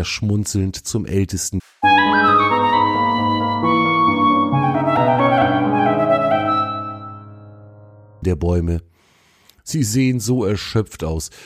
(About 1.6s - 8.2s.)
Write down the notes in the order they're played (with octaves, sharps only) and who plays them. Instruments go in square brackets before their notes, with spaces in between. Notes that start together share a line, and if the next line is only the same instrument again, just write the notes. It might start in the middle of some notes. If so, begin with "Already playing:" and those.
[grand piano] G2 [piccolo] G#5
[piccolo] B5
[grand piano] G#3
[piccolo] G6
E6
[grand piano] G#2 [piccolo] D#6
[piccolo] C#6
[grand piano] B3 [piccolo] A#5
[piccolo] A#5
[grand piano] G#2 [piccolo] B5
[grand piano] A#3
G#2
A#3
[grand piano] E3 [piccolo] C#6
[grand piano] A#3
G2
C#4
[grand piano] C#3 [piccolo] G#5
[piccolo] G5
[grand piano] D#4 [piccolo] E5
[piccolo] E5
[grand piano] B2 [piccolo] A#5
[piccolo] G5
[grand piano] C#4 [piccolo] C#6
[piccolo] G5
E5
[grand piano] G2 [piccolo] G5
[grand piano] G#3
[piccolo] G#5
G5
[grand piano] D#3 [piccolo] E5
[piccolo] E5
[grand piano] C#4 [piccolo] E5
[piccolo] E5
[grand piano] G#2 [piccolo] G5
[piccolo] E6